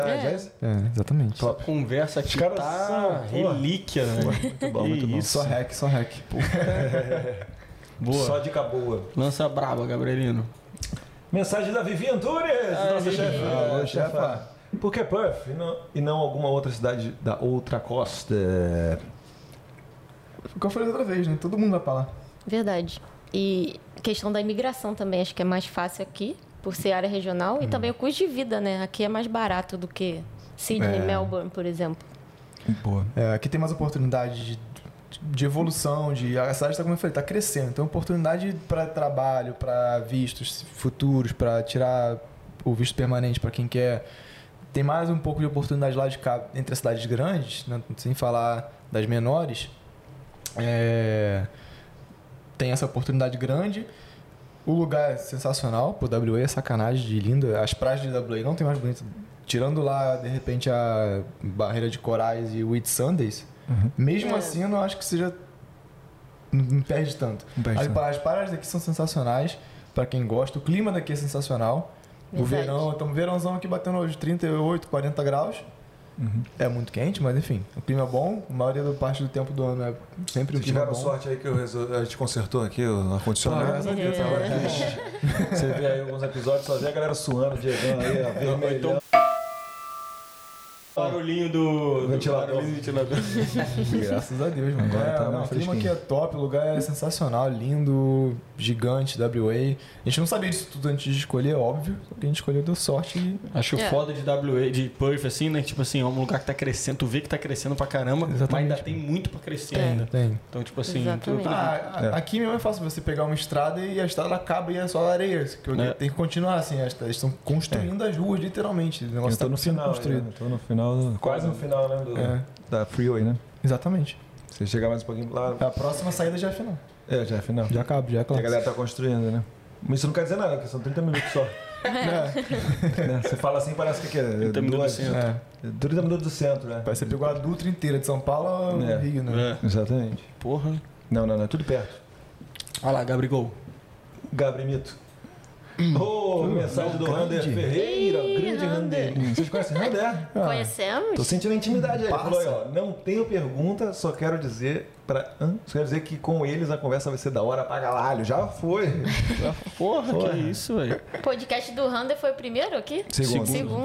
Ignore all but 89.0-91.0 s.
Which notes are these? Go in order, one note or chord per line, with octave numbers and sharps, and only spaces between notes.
E5 F5 D6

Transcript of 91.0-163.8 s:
barulhinho do, do Ventilador. do ventilador. Graças a Deus, mano. Agora É, tá não, o clima aqui é top, o lugar é sensacional, lindo, gigante, WA. A gente não sabia disso tudo antes de escolher, óbvio. Só que a gente escolheu, deu sorte e Acho É. foda de WA, de Perth, assim, né? Tipo assim, é um lugar que tá crescendo, tu vê que tá crescendo pra caramba, mas Exatamente. ainda tem muito pra crescer É. ainda. tem. Então, tipo assim, Exatamente. tu- Ah, a- aqui mesmo é fácil você pegar uma estrada e a estrada acaba e é só areia. Que É. Tem que continuar assim. Eles estão construindo as ruas, literalmente. O negócio tá no sendo final, construído. né? Tô no final, quase no final, né? do- É. Da Freeway, né? Exatamente. Você chegar mais um pouquinho lá. A próxima saída já é final. É, já é final. Já acaba, já é E a galera tá construindo, né? Mas isso não quer dizer nada, porque são 30 minutos só. né? Você fala assim, parece que é 30 minutos centro. É. 30 minutos do centro, né? Parece que você pegou a Dutra inteira de São Paulo ao É. Rio, né? É. Exatamente. Porra. Não, não, não, é tudo perto. Olha lá, Gabrigol. Gabrimito. Ô, mensagem do Rander. Ferreira, Ih, grande Rander. Rander. Vocês conhecem Rander? Conhecemos? Tô sentindo a intimidade aí. Ele Passa. falou aí, ó, não tenho pergunta, só quero dizer pra... Hã? Só quero dizer que com eles a conversa vai ser da hora pra galalho. Já foi. Porra, Porra. que isso, velho. O podcast do Rander foi o primeiro aqui? Segundo. Segundo.